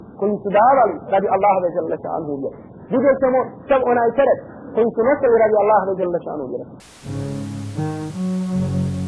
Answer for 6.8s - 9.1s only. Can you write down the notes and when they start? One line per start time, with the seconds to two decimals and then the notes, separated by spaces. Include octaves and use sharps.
7.04 A1 G#2 C#3
7.77 D#3
8.14 F#3
8.50 F#1 F#2 C#3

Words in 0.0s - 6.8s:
koji su davali radi Allahove žele ša'anhu vjeru. Vidjet ćemo sam onaj teret koji su nosili radi Allahove žele ša'anhu vjeru.